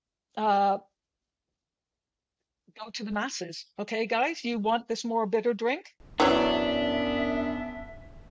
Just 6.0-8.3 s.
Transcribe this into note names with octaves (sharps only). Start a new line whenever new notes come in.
F#2 E3 F#3 B3 C#4 D4 E5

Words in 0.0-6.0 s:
uh, go to the masses. Okay, guys, you want this more bitter drink?